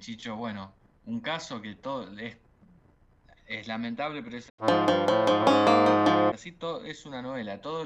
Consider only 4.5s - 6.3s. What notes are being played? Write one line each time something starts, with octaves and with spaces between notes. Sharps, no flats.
A2
G#2 F3
G2 F3
A2 F3
G#2 F3
A2
G#2 C#4
A#3
F3
F3